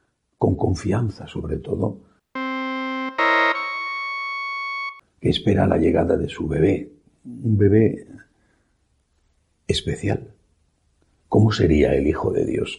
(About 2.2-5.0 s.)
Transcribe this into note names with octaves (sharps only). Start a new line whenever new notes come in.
C4
E4 A#4 C5 C#5 D#5 A#5
C#6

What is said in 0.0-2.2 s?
con confianza sobre todo,